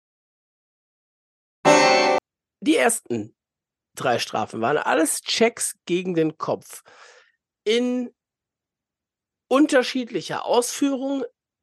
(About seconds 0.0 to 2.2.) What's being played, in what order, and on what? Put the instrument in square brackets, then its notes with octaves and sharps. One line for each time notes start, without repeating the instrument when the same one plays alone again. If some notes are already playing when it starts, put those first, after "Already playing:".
[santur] F#3 G3 E5 [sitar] A3 C4 D4